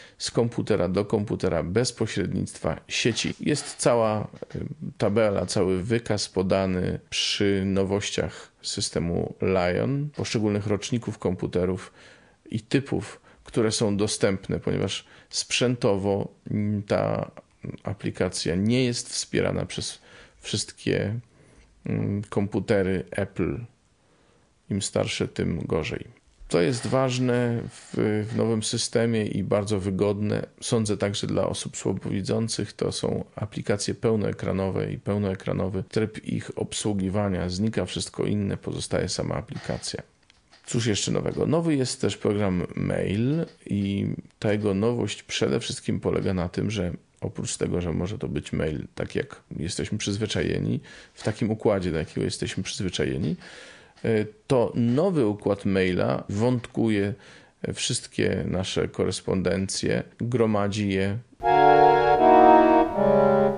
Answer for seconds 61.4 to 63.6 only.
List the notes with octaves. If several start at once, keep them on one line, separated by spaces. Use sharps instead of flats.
D3 F#4 A#4 F5 G#5
A#3 D#4 E4 F#4
C#3 G3 G#3